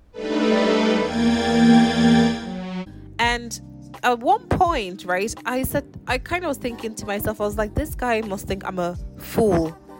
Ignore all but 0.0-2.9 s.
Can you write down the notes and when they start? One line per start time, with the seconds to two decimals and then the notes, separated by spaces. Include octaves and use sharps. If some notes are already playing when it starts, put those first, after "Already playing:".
0.11 G3 A3 D4 D#4 A4 B4
0.93 E2 A#3 G5 G#6 A6
2.41 F#3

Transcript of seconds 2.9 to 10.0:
and at one point, right, I said I kind of was thinking to myself, I was like, this guy must think I'm a fool.